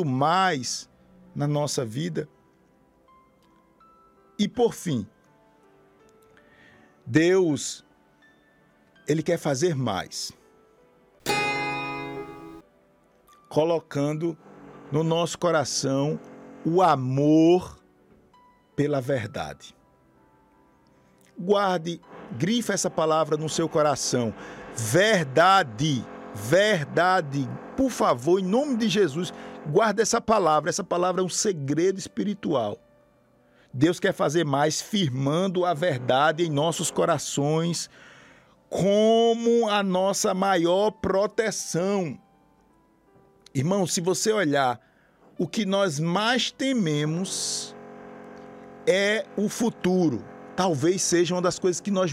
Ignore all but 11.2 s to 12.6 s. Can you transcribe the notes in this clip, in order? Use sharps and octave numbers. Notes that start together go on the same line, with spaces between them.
C#3 E3 G#4